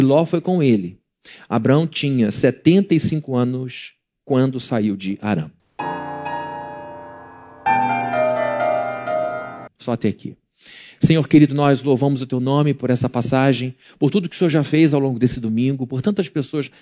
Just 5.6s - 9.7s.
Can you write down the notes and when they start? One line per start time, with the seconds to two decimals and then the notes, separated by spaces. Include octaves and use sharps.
5.79 F2 D3 F3 G#5 A#5
6.25 G#5 A#5
7.66 C#2 B2 G5 A5
7.89 F5 G5
8.13 D#5 F5
8.36 D5 E5
8.60 D#5 F5
9.07 D#5 F5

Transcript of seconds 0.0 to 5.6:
Ló foi com ele. Abrão tinha 75 anos quando saiu de Arã.